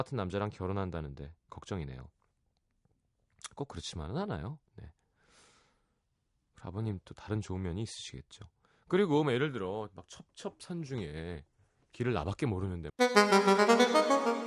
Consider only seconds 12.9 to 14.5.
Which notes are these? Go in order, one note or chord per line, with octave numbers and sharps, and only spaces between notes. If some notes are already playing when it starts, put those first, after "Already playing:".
B3
G#3
G3
G3
G#3
A#3
B3
D#4
C#4
A#3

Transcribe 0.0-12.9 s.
같은 남자랑 결혼한다는데 걱정이네요. 꼭 그렇지만은 않아요. 네. 아버님 또 다른 좋은 면이 있으시겠죠. 그리고 뭐 예를 들어 막 첩첩산 중에 길을 나밖에 모르는데